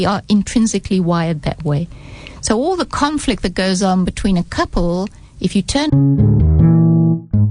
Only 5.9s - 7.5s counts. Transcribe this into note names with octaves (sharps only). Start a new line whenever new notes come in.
C#3
D2 A2 G#3
D#2
A#2 E3
G#2